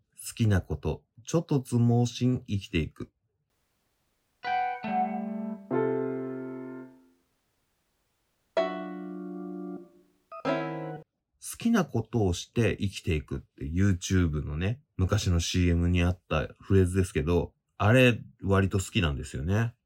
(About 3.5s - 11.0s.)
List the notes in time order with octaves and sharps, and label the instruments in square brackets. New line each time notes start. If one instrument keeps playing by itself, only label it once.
[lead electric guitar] B4 G5 [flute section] F#5
[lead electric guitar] G3 A3
[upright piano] C3 F4 A4
[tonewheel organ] F#3 D4 F4 [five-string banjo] F#4 E5
[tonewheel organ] E5 D#6
[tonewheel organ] D#3 A#4 F#5 [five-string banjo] C4 C#4 E4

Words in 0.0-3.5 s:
好きなこと、ちょっとつ盲信生きていく。